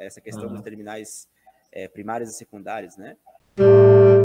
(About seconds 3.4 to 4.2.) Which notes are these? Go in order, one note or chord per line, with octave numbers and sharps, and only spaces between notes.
A2 G3